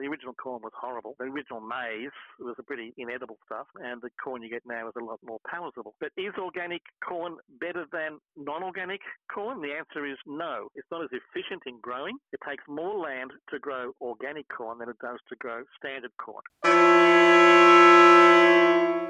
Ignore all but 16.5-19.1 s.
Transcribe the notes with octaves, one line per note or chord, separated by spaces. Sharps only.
F3 E4 C#5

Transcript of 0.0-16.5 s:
The original corn was horrible. The original maize was a pretty inedible stuff, and the corn you get now is a lot more palatable. But is organic corn better than non-organic corn? The answer is no. It's not as efficient in growing. It takes more land to grow organic corn than it does to grow standard corn.